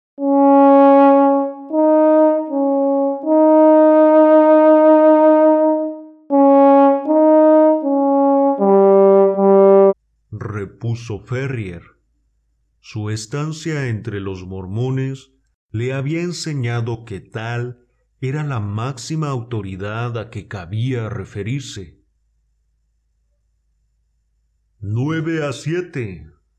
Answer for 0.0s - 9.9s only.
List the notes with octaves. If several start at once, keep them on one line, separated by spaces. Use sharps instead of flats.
C#4
D#4
C#4
D#4
C#4
D#4
C#4
G3
G3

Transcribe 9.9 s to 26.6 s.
repuso Ferrier. Su estancia entre los mormones le había enseñado que tal era la máxima autoridad a que cabía referirse. Nueve a siete,